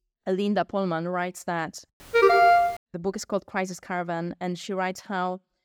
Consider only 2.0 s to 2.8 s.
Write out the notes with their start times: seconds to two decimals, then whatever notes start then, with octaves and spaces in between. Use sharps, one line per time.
2.14 A#4
2.22 G4
2.30 F5